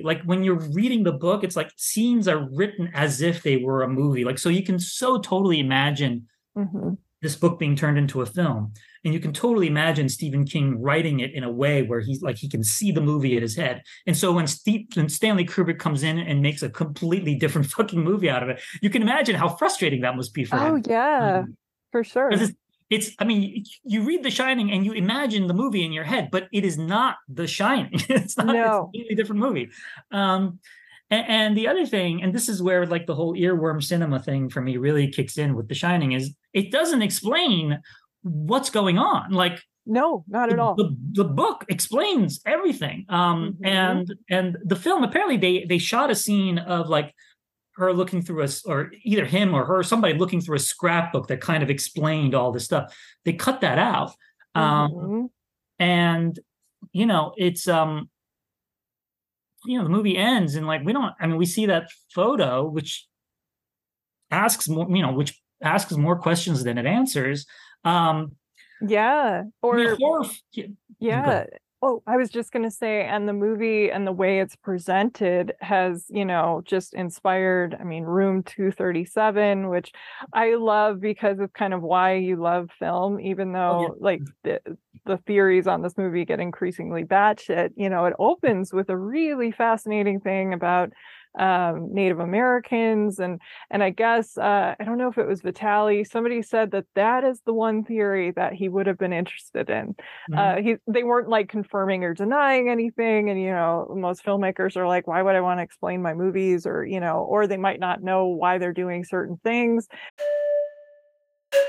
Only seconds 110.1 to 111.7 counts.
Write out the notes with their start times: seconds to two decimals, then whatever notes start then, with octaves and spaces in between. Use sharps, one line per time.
110.19 D5
111.53 C#5